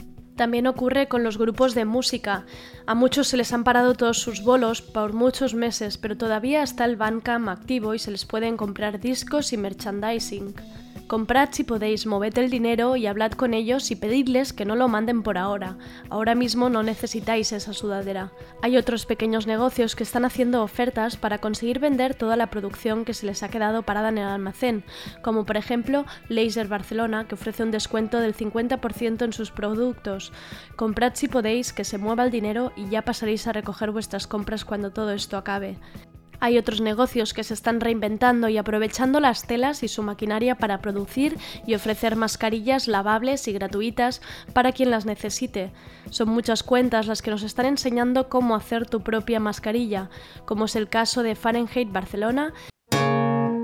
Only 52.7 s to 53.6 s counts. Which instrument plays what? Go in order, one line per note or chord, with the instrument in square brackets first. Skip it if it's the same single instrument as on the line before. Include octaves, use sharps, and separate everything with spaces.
[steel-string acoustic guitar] C#3 [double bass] A#3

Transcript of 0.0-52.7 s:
También ocurre con los grupos de música. A muchos se les han parado todos sus bolos por muchos meses, pero todavía está el Bandcamp activo y se les pueden comprar discos y merchandising. Comprad si podéis, moved el dinero y hablad con ellos y pedidles que no lo manden por ahora. Ahora mismo no necesitáis esa sudadera. Hay otros pequeños negocios que están haciendo ofertas para conseguir vender toda la producción que se les ha quedado parada en el almacén, como por ejemplo Laser Barcelona, que ofrece un descuento del 50% en sus productos. Comprad si podéis, que se mueva el dinero y ya pasaréis a recoger vuestras compras cuando todo esto acabe. Hay otros negocios que se están reinventando y aprovechando las telas y su maquinaria para producir y ofrecer mascarillas lavables y gratuitas para quien las necesite. Son muchas cuentas las que nos están enseñando cómo hacer tu propia mascarilla, como es el caso de Fahrenheit Barcelona,